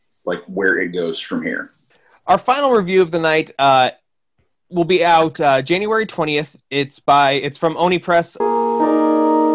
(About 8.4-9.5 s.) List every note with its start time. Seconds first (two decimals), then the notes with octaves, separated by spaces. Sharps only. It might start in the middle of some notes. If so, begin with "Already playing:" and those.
Already playing: A#3 F4 G#4
8.80 D#4 A#4 D5